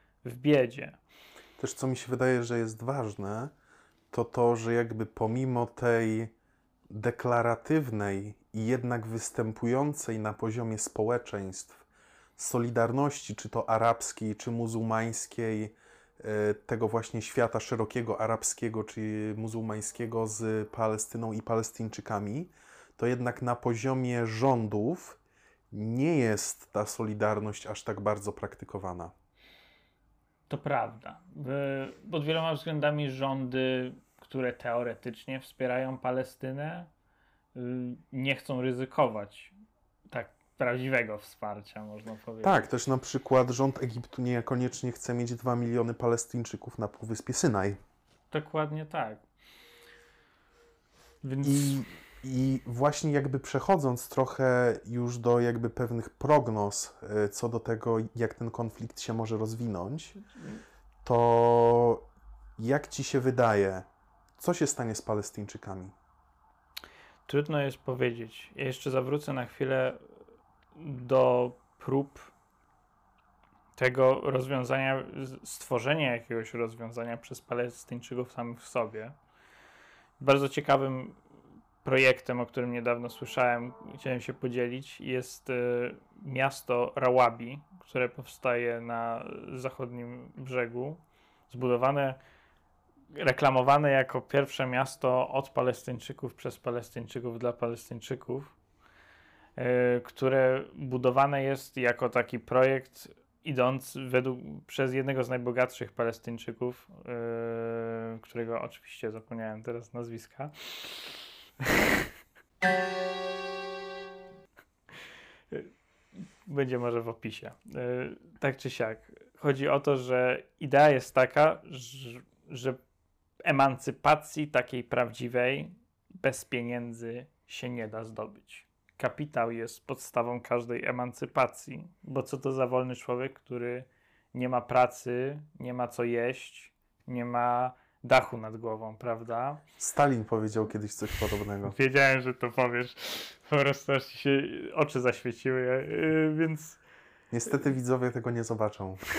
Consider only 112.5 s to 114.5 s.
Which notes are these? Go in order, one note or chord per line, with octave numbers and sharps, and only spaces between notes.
F#3 G4 C#5 G6 A6 B6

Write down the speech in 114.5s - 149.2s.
Będzie może w opisie. E, tak czy siak. Chodzi o to, że idea jest taka, że, że emancypacji takiej prawdziwej bez pieniędzy się nie da zdobyć. Kapitał jest podstawą każdej emancypacji, bo co to za wolny człowiek, który nie ma pracy, nie ma co jeść, nie ma dachu nad głową, prawda? Stalin powiedział kiedyś coś podobnego. Wiedziałem, że to powiesz. Po prostu aż się oczy zaświeciły, yy, więc... Niestety widzowie tego nie zobaczą.